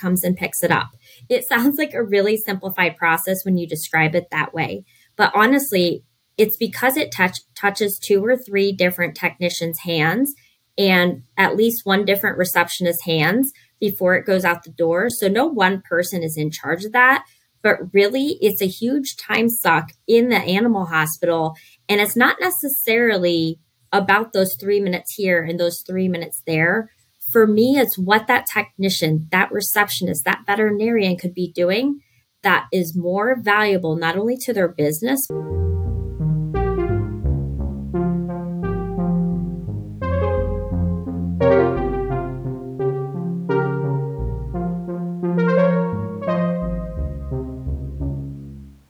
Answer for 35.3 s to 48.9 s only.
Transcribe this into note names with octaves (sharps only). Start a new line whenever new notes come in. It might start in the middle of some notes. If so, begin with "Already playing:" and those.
Already playing: D#3 G4 A#4
F2
A#1
D#3
A#1 G4
F4
G#2
C#2
C#2
F3
F3
G#1 G4
F3
G#1
G#2
F2 C5
C#5
G#4 C5
G1
F2
F2
C3 A#4 C#5
G4
F4
G1 G4
G4
C3 F4
C3
C#3 G4
F3
C#3 G4 A#4
C#3
A#1
F3
F3
F3
A#4
C5
F3 A#4 C#5
G#2
C#5
F3 C5 D#5
G#1
C#2
C3
C#2
C#2